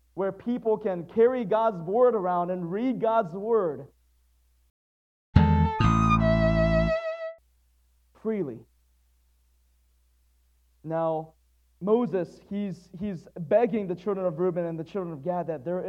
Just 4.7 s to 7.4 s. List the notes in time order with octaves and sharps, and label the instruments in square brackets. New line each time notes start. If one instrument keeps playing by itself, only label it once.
[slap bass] E2 D#3 G#3 [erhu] A4
[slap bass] A1 A2 [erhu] D#6
[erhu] E5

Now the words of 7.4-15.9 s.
freely. Now, Moses, he's, he's begging the children of Reuben and the children of Gad that there